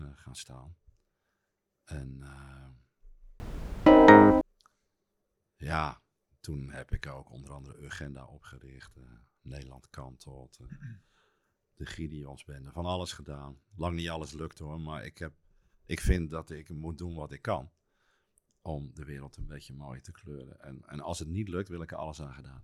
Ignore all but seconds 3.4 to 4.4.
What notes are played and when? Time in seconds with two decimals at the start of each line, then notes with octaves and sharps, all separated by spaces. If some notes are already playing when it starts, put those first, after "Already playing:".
3.86 F#2 C4 D#4 B5
4.08 G#2 A#5